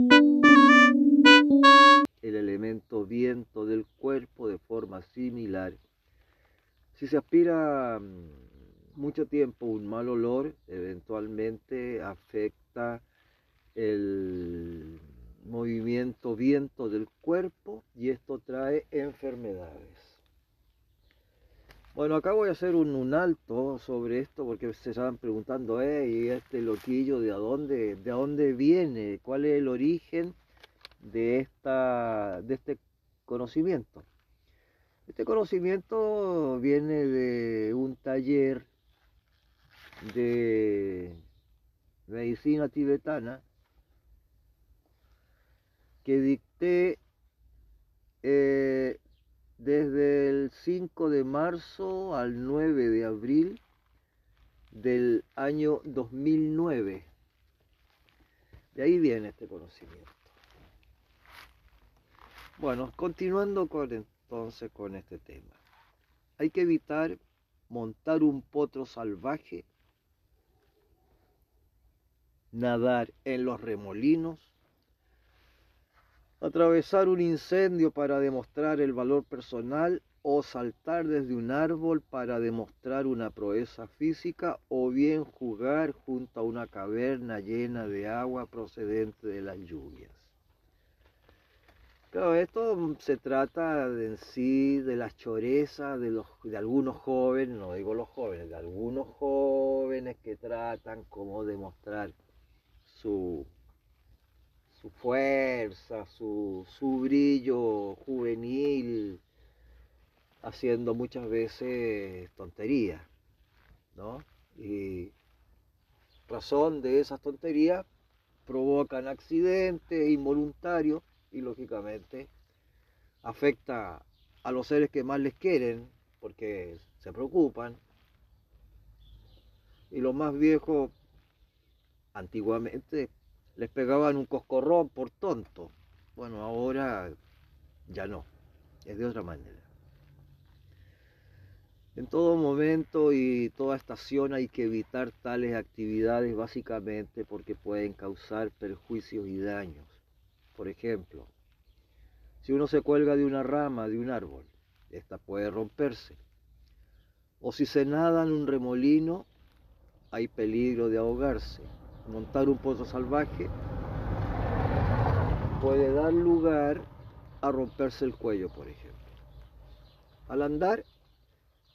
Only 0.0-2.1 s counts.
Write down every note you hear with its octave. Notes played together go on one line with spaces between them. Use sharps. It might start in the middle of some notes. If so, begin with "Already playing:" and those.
Already playing: B3
D4 B4
D4 D5
C#4
C#5
D5
D4 B4
C#4
C#5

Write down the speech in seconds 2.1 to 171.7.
el elemento viento del cuerpo de forma similar. Si se aspira mm, mucho tiempo un mal olor, eventualmente afecta el movimiento viento del cuerpo y esto trae enfermedades. Bueno, acá voy a hacer un, alto sobre esto porque se estaban preguntando, eh, ¿y este loquillo de dónde, de dónde viene? ¿Cuál es el origen de, esta, de este conocimiento? Este conocimiento viene de un taller de medicina tibetana que dicté eh, desde el 5 de marzo al 9 de abril del año 2009. De ahí viene este conocimiento. Bueno, continuando con entonces con este tema. Hay que evitar montar un potro salvaje, nadar en los remolinos, atravesar un incendio para demostrar el valor personal o saltar desde un árbol para demostrar una proeza física o bien jugar junto a una caverna llena de agua procedente de las lluvias. Claro, esto se trata en sí de las chorezas de, los, de algunos jóvenes, no digo los jóvenes, de algunos jóvenes que tratan como demostrar su su fuerza, su, brillo juvenil, haciendo muchas veces tonterías, ¿no? Y razón de esas tonterías provocan accidentes involuntarios y lógicamente afecta a los seres que más les quieren porque se preocupan. Y los más viejos antiguamente les pegaban un coscorrón por tonto. Bueno, ahora ya no, es de otra manera. En todo momento y toda estación hay que evitar tales actividades básicamente porque pueden causar perjuicios y daños. Por ejemplo, si uno se cuelga de una rama de un árbol, esta puede romperse. O si se nada en un remolino, hay peligro de ahogarse montar un pozo salvaje puede dar lugar a romperse el cuello, por ejemplo. Al andar